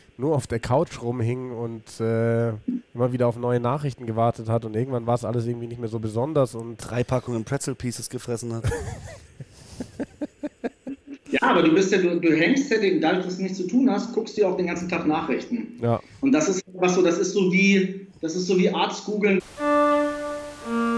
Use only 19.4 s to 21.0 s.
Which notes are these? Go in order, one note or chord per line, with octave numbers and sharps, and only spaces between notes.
D4
A#3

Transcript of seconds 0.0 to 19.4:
nur auf der Couch rumhing und äh, immer wieder auf neue Nachrichten gewartet hat und irgendwann war es alles irgendwie nicht mehr so besonders und drei Packungen Pretzel Pieces gefressen hat. Ja, aber du bist ja, du, du hängst ja, den, dadurch, dass du nichts zu tun hast, guckst du ja auch den ganzen Tag Nachrichten. Ja. Und das ist was so, das ist so wie, das ist so wie Arzt googeln,